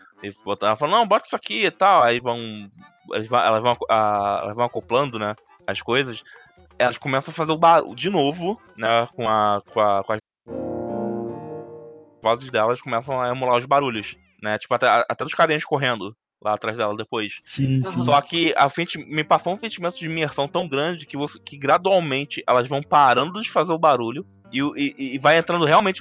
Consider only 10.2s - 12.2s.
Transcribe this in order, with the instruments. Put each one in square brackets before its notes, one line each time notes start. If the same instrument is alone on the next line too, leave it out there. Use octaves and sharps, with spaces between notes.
[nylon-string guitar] F2 D#3 G3 C4 [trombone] A#2
[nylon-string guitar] D3 G#3 D4 F4
D#3 A#3 D4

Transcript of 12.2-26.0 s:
vozes delas, começam a emular os barulhos, né, tipo, até, até dos carinhas correndo lá atrás dela depois. Sim, sim. Só que a frente me passou um sentimento de imersão tão grande que, você, que gradualmente elas vão parando de fazer o barulho e, o- e, e vai entrando realmente